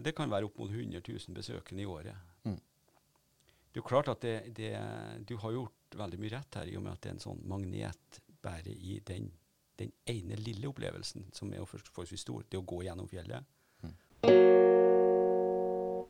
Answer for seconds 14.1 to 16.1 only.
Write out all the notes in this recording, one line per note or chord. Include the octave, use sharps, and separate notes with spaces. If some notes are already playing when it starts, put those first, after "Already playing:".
F#3 A#3